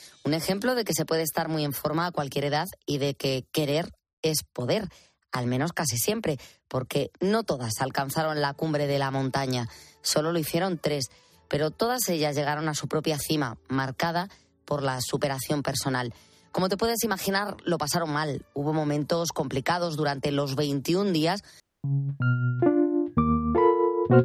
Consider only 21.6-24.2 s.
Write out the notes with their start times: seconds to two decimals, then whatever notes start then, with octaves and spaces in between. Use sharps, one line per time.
21.84 C#3
22.20 B2 F6
22.62 D4 F4
23.17 D#2 A#3 D6
23.55 F4 A4 A#4 B5
24.09 B2 A#3 F#4 C5 F6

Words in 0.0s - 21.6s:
Un ejemplo de que se puede estar muy en forma a cualquier edad y de que querer es poder, al menos casi siempre, porque no todas alcanzaron la cumbre de la montaña, solo lo hicieron tres pero todas ellas llegaron a su propia cima, marcada por la superación personal. Como te puedes imaginar, lo pasaron mal. Hubo momentos complicados durante los 21 días